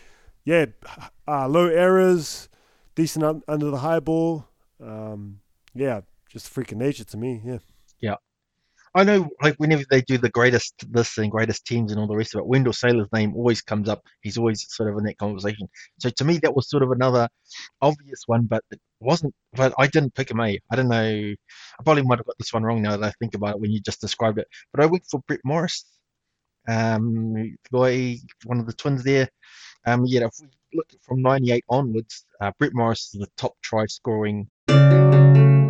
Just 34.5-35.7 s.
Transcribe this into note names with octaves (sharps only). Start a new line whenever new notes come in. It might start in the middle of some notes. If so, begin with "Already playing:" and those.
C#3 D5
F#3
C#3
A3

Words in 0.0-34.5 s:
yeah, uh, low errors, decent un- under the high ball. Um, yeah, just freaking nature to me. Yeah. Yeah, I know, like whenever they do the greatest this and greatest teams and all the rest of it, Wendell Sailor's name always comes up. He's always sort of in that conversation. So to me, that was sort of another obvious one, but it wasn't. But I didn't pick him. A. I don't know. I probably might have got this one wrong now that I think about it when you just described it. But I went for Brett Morris, um, guy, one of the twins there. Um, yeah, if we look from '98 onwards, uh, Brett Morris is the top try-scoring